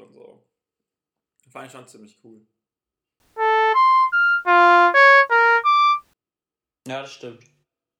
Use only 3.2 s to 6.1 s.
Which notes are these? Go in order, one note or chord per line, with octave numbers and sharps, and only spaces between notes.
A4
C6
F6
F4
C#5
A#4
D6